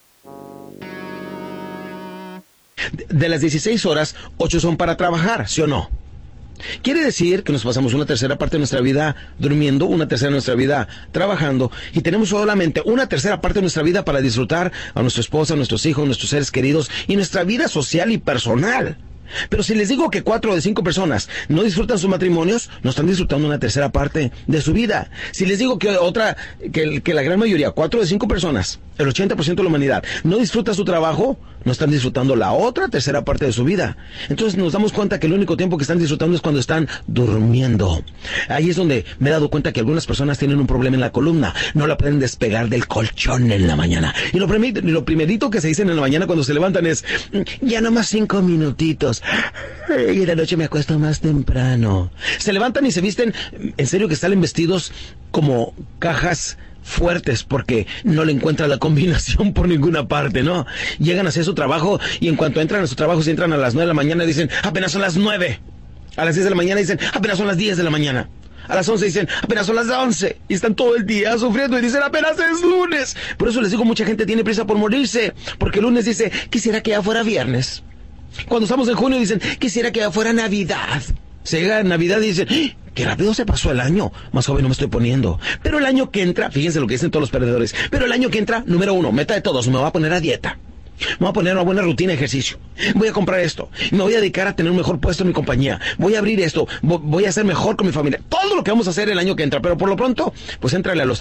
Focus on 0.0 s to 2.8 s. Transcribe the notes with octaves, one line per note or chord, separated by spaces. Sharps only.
G1 C#3
F#3 D#4